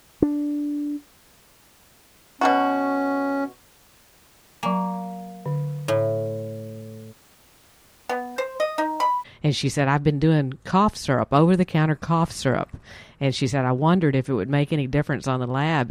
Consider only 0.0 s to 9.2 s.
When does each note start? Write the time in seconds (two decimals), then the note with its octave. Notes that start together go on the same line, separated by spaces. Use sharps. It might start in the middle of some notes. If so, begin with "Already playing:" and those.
0.22 D4
2.41 B2 D#3 C#4 F#4
4.63 F#3 A#3 G#5
5.46 D3
5.88 A2
8.09 B3
8.38 C5
8.60 D#5
8.78 D#4
9.00 B5